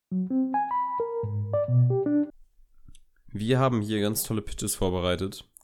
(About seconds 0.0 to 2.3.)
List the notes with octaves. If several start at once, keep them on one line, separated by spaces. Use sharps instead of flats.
F#3
C4
G#5
B5
A#4
G#2
D5
B2
G4
D4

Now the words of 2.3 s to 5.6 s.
wir haben hier ganz tolle Pitches vorbereitet.